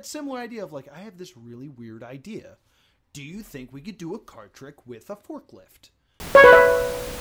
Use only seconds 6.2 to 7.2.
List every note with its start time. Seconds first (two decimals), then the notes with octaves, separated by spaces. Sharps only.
6.35 C#5
6.44 B4
6.53 E5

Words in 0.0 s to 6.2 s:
similar idea of like I have this really weird idea. Do you think we could do a card trick with a forklift?